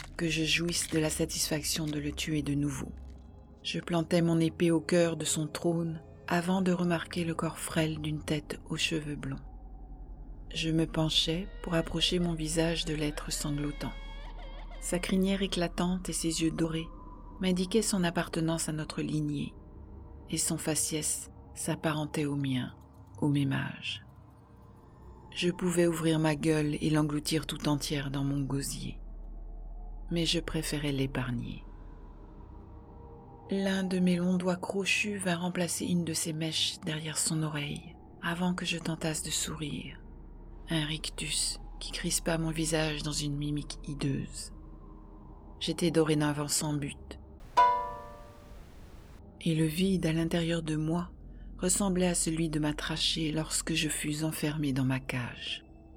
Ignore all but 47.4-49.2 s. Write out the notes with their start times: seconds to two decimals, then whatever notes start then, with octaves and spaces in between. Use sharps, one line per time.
47.57 A#3 B4 D5 F5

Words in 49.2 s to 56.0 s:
et le vide à l'intérieur de moi ressemblait à celui de ma trachée lorsque je fus enfermé dans ma cage.